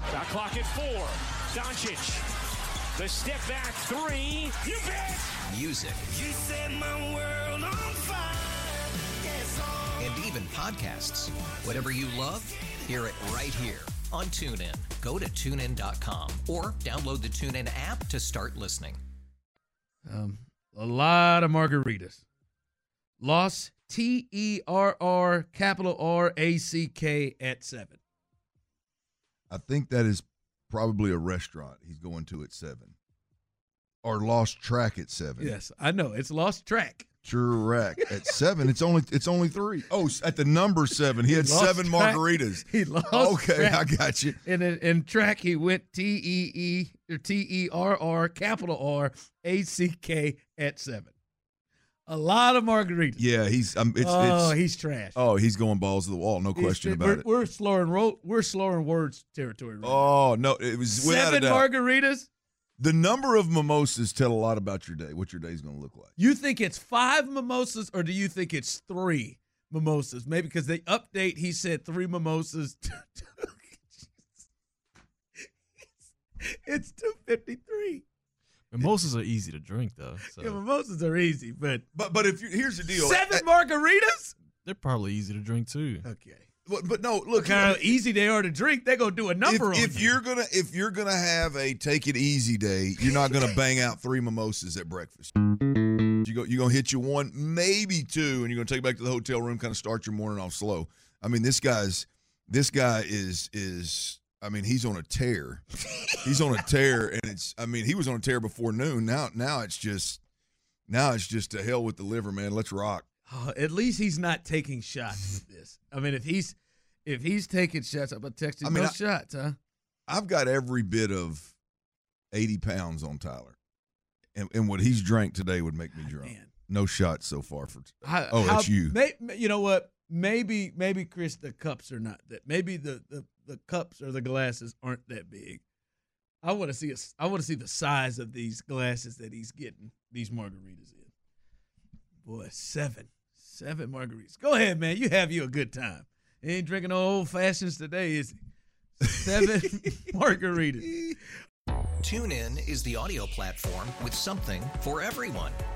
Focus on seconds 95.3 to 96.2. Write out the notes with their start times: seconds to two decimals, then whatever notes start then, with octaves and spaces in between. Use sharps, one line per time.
95.36 G#2
95.61 C#3
95.75 A2
95.99 A2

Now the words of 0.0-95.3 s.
Shot clock at four. Doncic. The step back three. You bet. Music. You set my world on fire. Yes. And even podcasts. Whatever you love, hear it right here on TuneIn. Go to tunein.com or download the TuneIn app to start listening. Um, a lot of margaritas. Lost T E R R capital R A C K at seven. I think that is probably a restaurant he's going to at seven, or lost track at seven. Yes, I know it's lost track. Track at seven. It's only it's only three. Oh, at the number seven, he had seven track. margaritas. He lost. Okay, track. I got you. And in, in track, he went T E E or T E R R capital R A C K at seven. A lot of margaritas. Yeah, he's. Um, it's, oh, it's, he's trash. Oh, he's going balls to the wall. No question about we're, it. We're slurring we're slurring words territory. Right Oh no, it was Seven margaritas. The number of mimosas tell a lot about your day. What your day's going to look like. You think it's five mimosas, or do you think it's three mimosas? Maybe because they update. He said three mimosas. it's two fifty three. Mimosas are easy to drink though. So Yeah, mimosas are easy, but But but if you here's the deal. seven margaritas. they're probably easy to drink too. Okay. But, but no, look. How easy they are to drink. They're gonna do a if, number on if you. you're gonna if you're gonna have a take it easy day, you're not gonna bang out three mimosas at breakfast.